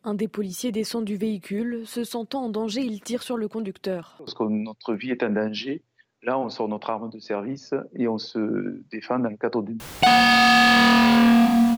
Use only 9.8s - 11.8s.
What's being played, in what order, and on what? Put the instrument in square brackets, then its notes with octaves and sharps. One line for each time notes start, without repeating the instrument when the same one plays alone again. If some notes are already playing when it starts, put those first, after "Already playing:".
[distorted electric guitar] A#3 F#5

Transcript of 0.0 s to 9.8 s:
Un des policiers descend du véhicule. Se sentant en danger, il tire sur le conducteur. Parce que notre vie est en danger, Là, on sort notre arme de service et on se défend dans le cadre d'une